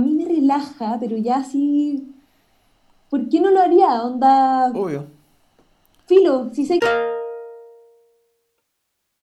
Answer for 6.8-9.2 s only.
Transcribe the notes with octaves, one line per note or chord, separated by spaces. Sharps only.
A#4 D#5 F5